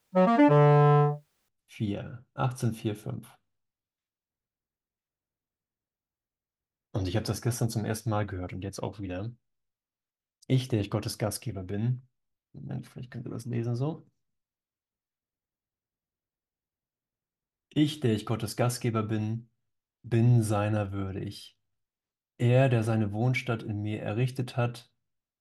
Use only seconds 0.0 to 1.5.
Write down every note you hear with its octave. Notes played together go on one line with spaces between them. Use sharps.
F#3
A#3
D4
D3